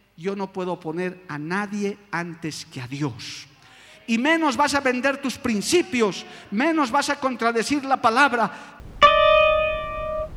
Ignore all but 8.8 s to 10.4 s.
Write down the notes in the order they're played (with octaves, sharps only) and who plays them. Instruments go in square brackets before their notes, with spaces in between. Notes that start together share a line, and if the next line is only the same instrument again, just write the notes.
[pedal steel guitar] D5 D#5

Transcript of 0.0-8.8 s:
yo no puedo poner a nadie antes que a Dios. Y menos vas a vender tus principios, menos vas a contradecir la palabra.